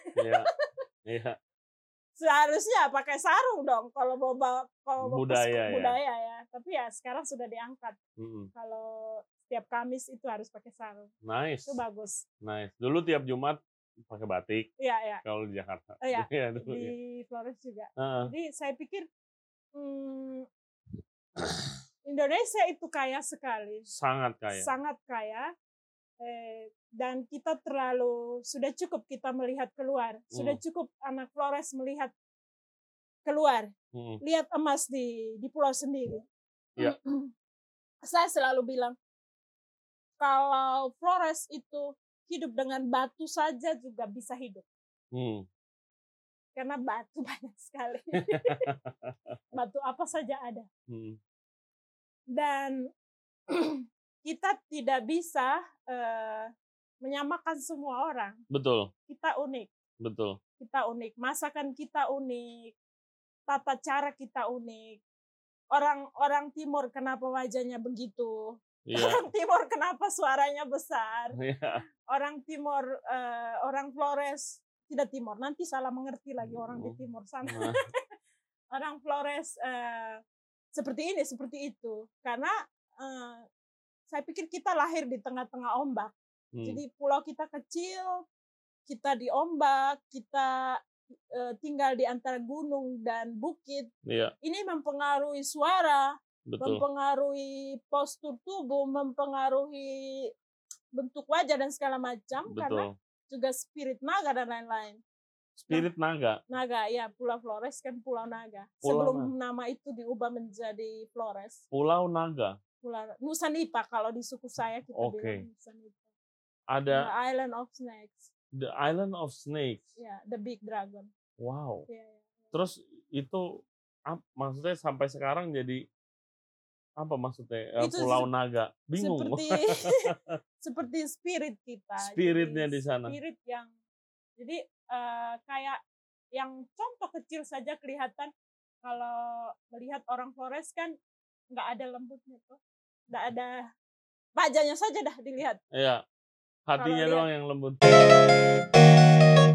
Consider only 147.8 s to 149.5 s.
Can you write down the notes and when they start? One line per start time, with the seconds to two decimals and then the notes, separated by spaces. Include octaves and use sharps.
147.82 C#3 F3 G#3 F5
147.92 E5
148.00 D#5
148.10 E5
148.29 F5
148.74 D#3 F#3 A#3 F#5
148.97 F#5
149.21 D#5
149.37 C#5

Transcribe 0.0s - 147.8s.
iya. Iya. Seharusnya pakai sarung dong kalau mau bawa kalau mau ke Budaya ya. budaya ya. Tapi ya sekarang sudah diangkat. Mm-mm. Kalau setiap Kamis itu harus pakai sarung. Nice. Itu bagus. Nice. Dulu tiap Jumat pakai batik Iya, iya. kalau di Jakarta. Iya, Iya, dulu ya. Di Flores juga. Heeh. Jadi saya pikir hmm, Indonesia itu kaya sekali. sangat kaya. sangat kaya eh, dan kita terlalu sudah cukup kita melihat keluar sudah Hmm. cukup anak Flores melihat keluar Mm-mm. lihat emas di di pulau sendiri Iya. saya selalu bilang kalau Flores itu hidup dengan batu saja juga bisa hidup Hmm. karena batu banyak sekali batu apa saja ada Hmm. dan kita tidak bisa eh, menyamakan semua orang. Betul, Kita unik, betul. kita unik. Masakan kita unik, tata cara kita unik. Orang-orang Timur kenapa wajahnya begitu? Iya. Orang Timur kenapa suaranya besar? Iya. Orang Timur, eh, orang Flores tidak Timur. Nanti salah mengerti lagi orang di Oh. Timur sana. Nah, orang Flores eh, seperti ini, seperti itu. Karena eh, saya pikir kita lahir di tengah-tengah ombak. Hmm. Jadi pulau kita kecil, kita di ombak, kita tinggal di antara gunung dan bukit. Iya, Ini mempengaruhi suara, betul. mempengaruhi postur tubuh, mempengaruhi bentuk wajah dan segala macam karena Betul. juga spirit naga dan lain-lain. Spirit naga. Naga ya, Pulau Flores kan Pulau Naga. Pulau Sebelum nama itu diubah menjadi Flores. Pulau Naga. Pulau Nusa Nipa kalau di suku saya kita Oke. bilang Nusa Nipa. Ada The Island of Snakes. The Island of Snakes. Ya, the big dragon. Wow. Ya, ya. Terus itu maksudnya sampai sekarang jadi apa maksudnya Eh, Itu Pulau se- Naga? Bingung. Seperti seperti spirit kita. Spiritnya Jadi di sana. Spirit yang jadi eh, kayak yang contoh kecil saja kelihatan kalau melihat orang Flores kan nggak ada lembutnya tuh, nggak ada bajanya saja dah dilihat Iya. Hatinya Kalau doang yang lembut.